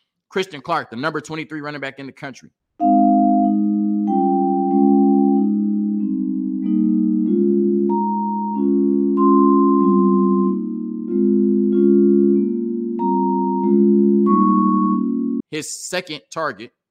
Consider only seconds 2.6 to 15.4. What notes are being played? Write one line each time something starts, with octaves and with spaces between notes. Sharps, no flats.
G#3 C4 D#4 F5
G#3 D#4
G3 C#4 F4 G5
G#3 C#4 F4
G#3 D#4
G3 C4 D#4
G3 A#3 D#4
G#3 C#4 F4
G#3 D#4 A#5
G#3 C#4 F4
G#3 C#4 F4 C6
G3 C4 F4
A#3 D#4
G#3 C4 F4
G#3 C#4 F4
A#3 F4
G3 C4 F4 A#5
G#3 C#4 F4
G3 A#3 D#4 C#6
A#3 C#4 F4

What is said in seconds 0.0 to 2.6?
Christian Clark, the number 23 running back in the country.